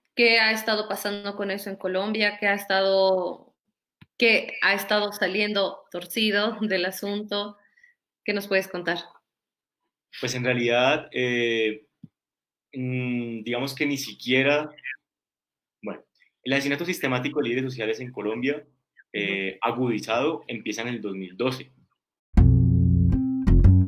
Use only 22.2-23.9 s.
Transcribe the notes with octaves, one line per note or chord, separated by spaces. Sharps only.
B1 F2
C4
F1 F2
F#2